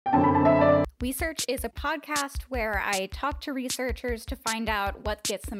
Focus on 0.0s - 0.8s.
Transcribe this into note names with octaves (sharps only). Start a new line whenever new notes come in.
G5
F#2 D3 F#3 C4 A5
B5
A5
E5
D5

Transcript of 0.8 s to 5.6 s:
WeSearch is a podcast where I talk to researchers to find out what gets them